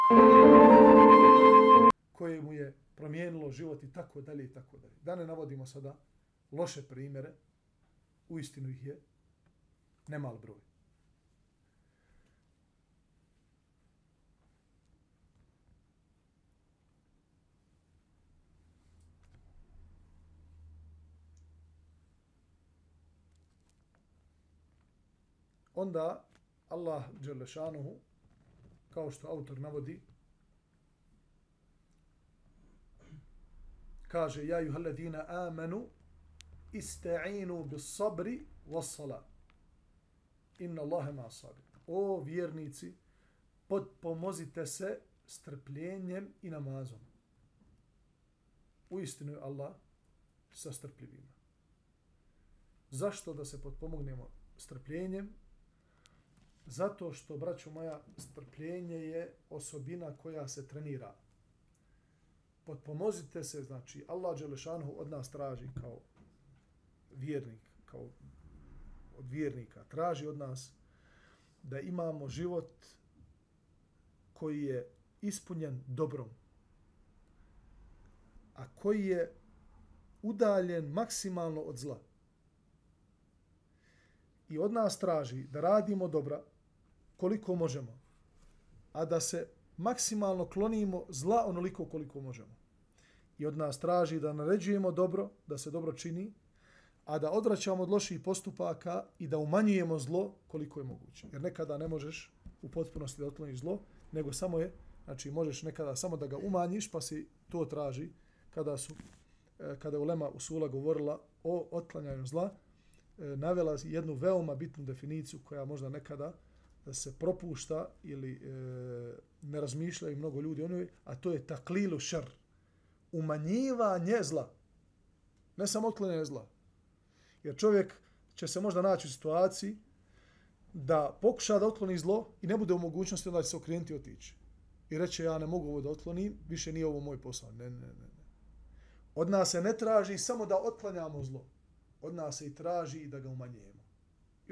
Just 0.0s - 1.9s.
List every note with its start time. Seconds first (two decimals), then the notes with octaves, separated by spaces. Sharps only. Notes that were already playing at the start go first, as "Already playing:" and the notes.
Already playing: C6
0.10 A#3
0.17 A3 C4
0.43 A#3 D4
0.58 A5
0.69 A3 C4 A#5
0.82 A5
0.96 C6
1.09 C6
1.23 A3 C4
1.75 A#3